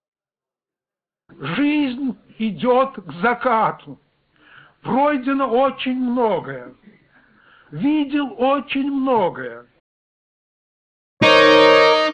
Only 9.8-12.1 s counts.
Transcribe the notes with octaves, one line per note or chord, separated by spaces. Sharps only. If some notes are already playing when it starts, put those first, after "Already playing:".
D#3 D#4 A#4 C5 C#5 D6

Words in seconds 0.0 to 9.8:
Жизнь идет к закату. Пройдено очень многое. Видел очень многое.